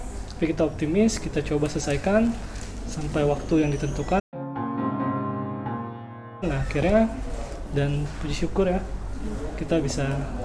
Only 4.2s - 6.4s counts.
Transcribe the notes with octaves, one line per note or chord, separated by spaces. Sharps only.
C#3 F3
A#2 C#3
G#2 C3
G#2 C3
A#2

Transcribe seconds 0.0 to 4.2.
Tapi kita optimis, kita coba selesaikan sampai waktu yang ditentukan.